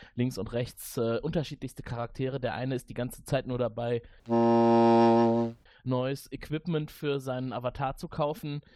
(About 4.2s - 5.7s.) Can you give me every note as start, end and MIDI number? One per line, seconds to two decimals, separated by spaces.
4.28 5.47 46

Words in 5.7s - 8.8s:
neues Equipment für seinen Avatar zu kaufen.